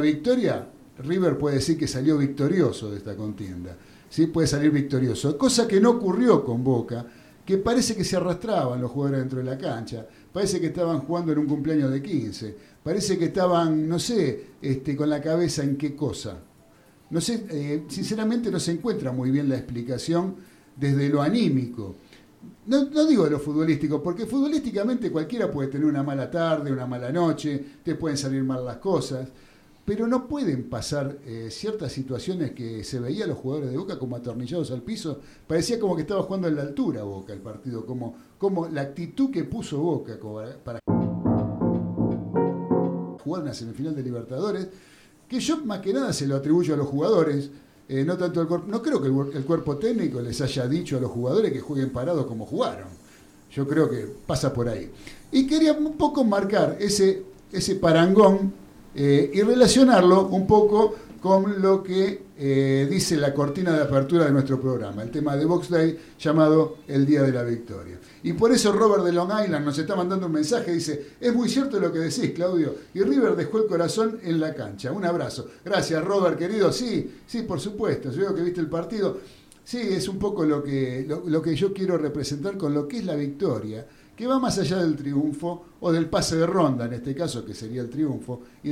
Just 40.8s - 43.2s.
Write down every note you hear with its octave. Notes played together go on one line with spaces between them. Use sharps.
A#1 G#2 F3 A#3
A#1 G#2 F3 A#3
A#1 G#2 F3 A#3
A#1 G#2 F3 A#3
C#3 F3 C4 F#4 A#4
C#3 F3 C4 F#4 A#4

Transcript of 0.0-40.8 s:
victoria, River puede decir que salió victorioso de esta contienda. ¿sí? Puede salir victorioso. Cosa que no ocurrió con Boca, que parece que se arrastraban los jugadores dentro de la cancha. Parece que estaban jugando en un cumpleaños de 15. Parece que estaban, no sé, este, con la cabeza en qué cosa. No sé, eh, sinceramente no se encuentra muy bien la explicación desde lo anímico. No, digo de lo futbolístico, porque futbolísticamente cualquiera puede tener una mala tarde, una mala noche, te pueden salir mal las cosas, pero no pueden pasar eh, ciertas situaciones que se veía a los jugadores de Boca como atornillados al piso. Parecía como que estaba jugando en la altura Boca el partido, como, como la actitud que puso Boca para